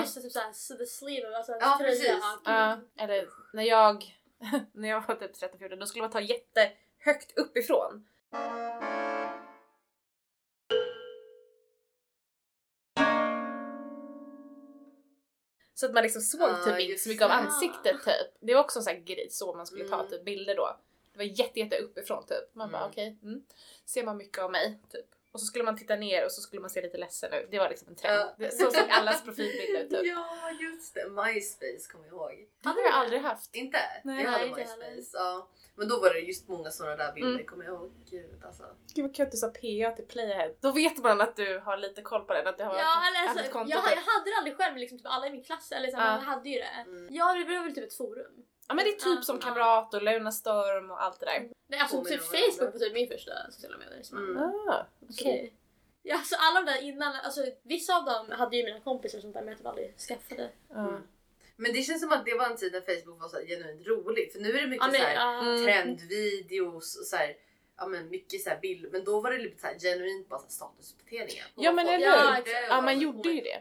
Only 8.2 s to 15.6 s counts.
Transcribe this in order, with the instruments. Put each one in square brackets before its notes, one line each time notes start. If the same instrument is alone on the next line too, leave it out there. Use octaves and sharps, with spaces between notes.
[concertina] A#3 C#4 D4 E5
A#3
A3 C#4 D4 E4 F4 A4
[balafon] A4 B4
[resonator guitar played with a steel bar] A#3 C#4 D4 D#5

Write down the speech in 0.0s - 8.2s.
just det, typ såhär så the sleeve, alltså Ja, tröja. precis. Ja, Ja, eller när jag, när jag var typ 13-14 då skulle man ta jättehögt uppifrån.